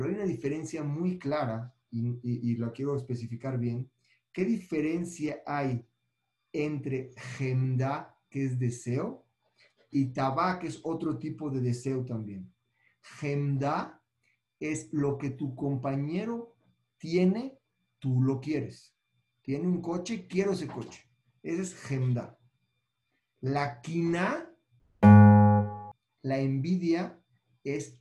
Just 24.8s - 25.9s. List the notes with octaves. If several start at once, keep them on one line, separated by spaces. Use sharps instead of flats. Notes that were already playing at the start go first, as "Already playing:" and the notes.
G#2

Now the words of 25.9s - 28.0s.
la envidia, es